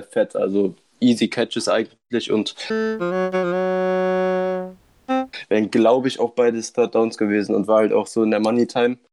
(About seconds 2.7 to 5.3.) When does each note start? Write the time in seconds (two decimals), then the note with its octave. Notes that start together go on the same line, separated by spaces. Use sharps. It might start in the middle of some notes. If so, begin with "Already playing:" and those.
Already playing: A3
3.00 F3
3.11 F#3
3.33 F#3
3.44 F3
3.53 F#3
5.09 C4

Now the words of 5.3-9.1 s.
wären, glaube ich, auch beide Start Downs gewesen und war halt auch so in der Money Time,